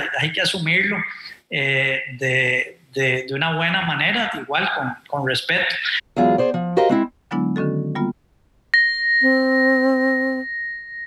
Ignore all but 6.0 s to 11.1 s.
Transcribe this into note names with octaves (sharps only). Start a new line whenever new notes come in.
E2 F#3 G#3 F4 G#4
G#4 C5 D5
F3
F#4 G4 A#4 C5 D#5 F5
G#3 C4 E4
D3 F#3 G#3 B3 D4 E4
D3 D#3 C#4 F#4 A4
G3 A#3 B3 F4
A#6
C4